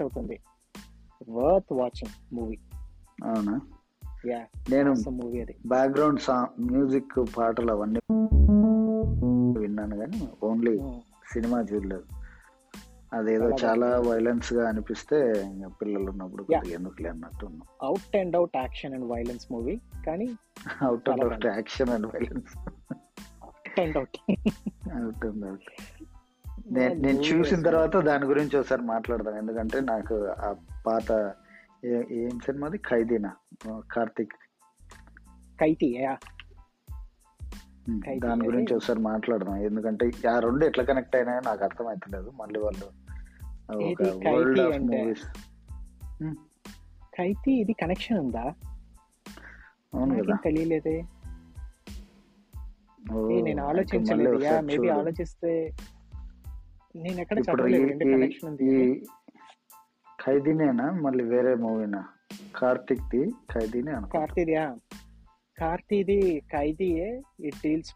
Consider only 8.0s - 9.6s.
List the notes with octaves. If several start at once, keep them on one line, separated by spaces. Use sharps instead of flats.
A3
C#2
G#3
A3
A3
D#1
B2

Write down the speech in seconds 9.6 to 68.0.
విన్నాను కానీ ఓన్లీ సినిమా చూడలేదు. అదేదో చాలా వైలెన్స్గా అనిపిస్తే పిల్లలు ఉన్నప్పుడు ఎందుకులే అన్నట్టు out and out action and violence movie కానీ అవుట్ చాలా of action and violence out and out out and out నేను చూసిన తర్వాత దాని గురించి ఒకసారి మాట్లాడదాం. ఎందుకంటే నాకు ఆ పాత ఏ- సినిమాది? ఖైదీనా? కార్తిక్. ఖైదీ దాని గురించి ఒకసారి మాట్లాడదాం. ఎందుకంటే ఆ రెండు ఎట్లా కనెక్ట్ అయినాయో నాకు అర్థమవుతలేదు మళ్ళీ వాళ్ళు వరల్డ్ ఆఫ్? మూవీస్ కైతి ఇది కనెక్షన్ ఉందా? అవును కదా. తెలియలేదే. నేను ఆలోచించలేదు. మేబీ. ఆలోచిస్తే నేను ఎక్కడ ఈ ఖైదీనేనా? మళ్ళీ వేరే మూవీనా? కార్తిక్ ది ఖైదీనే కార్తీదియా కార్తీది ఖైదీయే. ఇట్ డీల్స్